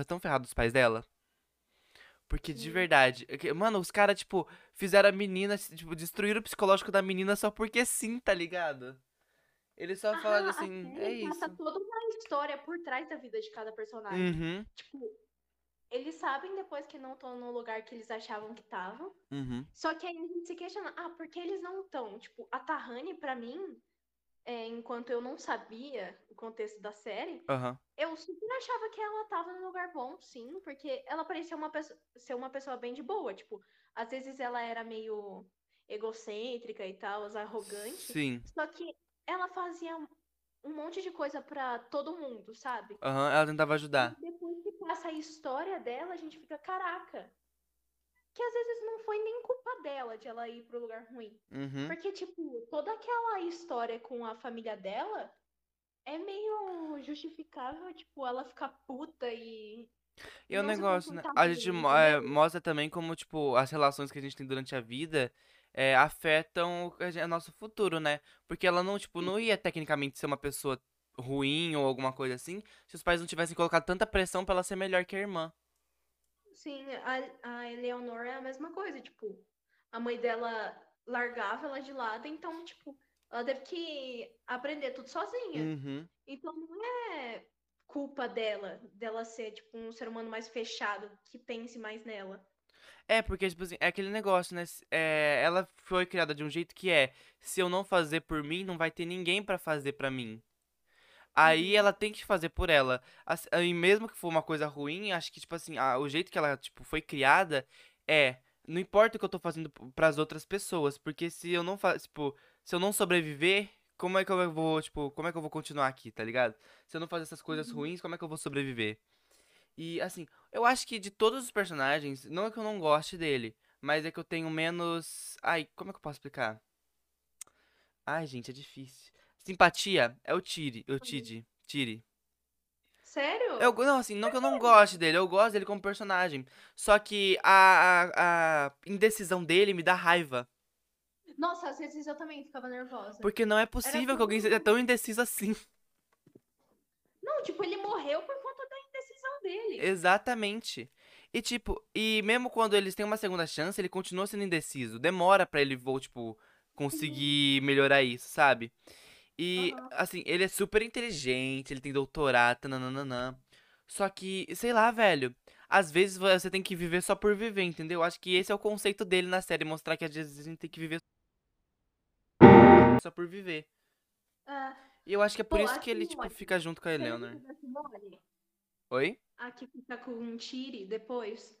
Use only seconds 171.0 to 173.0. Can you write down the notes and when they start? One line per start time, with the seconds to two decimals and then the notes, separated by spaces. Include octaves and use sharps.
172.41 F1 F2 B2 G3 A#4